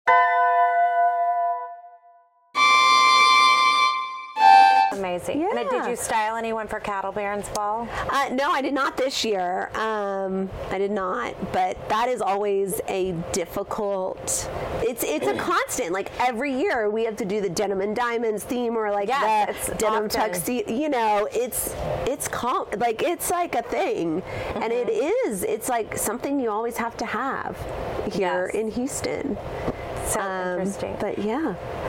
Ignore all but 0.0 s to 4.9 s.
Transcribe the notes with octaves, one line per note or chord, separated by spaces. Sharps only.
B4 F5 A5
C6 D6
G5 A5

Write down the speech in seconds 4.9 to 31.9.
So amazing. And uh, did you style anyone for Cattle Barons Ball? Uh, no, I did not this year. Um, I did not, but that is always a difficult. It's it's a constant. Like every year, we have to do the denim and diamonds theme, or like Yes, the denim tuxedo. You know, it's it's com- like it's like a thing, and it Mm-hmm. is. It's like something you always have to have here Yes. in Houston. So Um, interesting. But yeah.